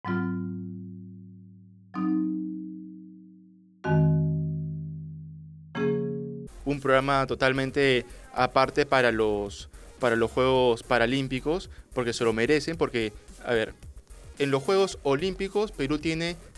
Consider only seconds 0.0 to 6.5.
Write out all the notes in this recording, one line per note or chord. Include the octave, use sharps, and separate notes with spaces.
G#2 F#3 C4 F4
F#3 C4 D#4
F2 D#3 G#3 C4 F#4
C#3 F3 A#3 C#4 G#4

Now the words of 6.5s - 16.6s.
un programa totalmente aparte para los para los Juegos Paralímpicos, porque se lo merecen, porque, a ver, en los Juegos Olímpicos Perú tiene